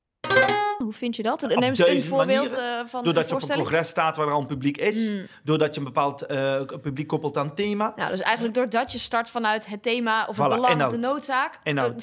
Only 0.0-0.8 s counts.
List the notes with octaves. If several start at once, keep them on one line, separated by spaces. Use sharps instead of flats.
D#4
G4
C5
G4
G#4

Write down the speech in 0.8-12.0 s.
Hoe vind je dat? Neem eens een voorbeeld manieren. eh, van Doordat je op een congres staat waar er al een publiek is. Mm. Doordat je een bepaald eh, publiek koppelt aan thema. Nou, dus eigenlijk doordat je start vanuit het thema of het Voilà, belang of inhoud. de noodzaak, Inhoud.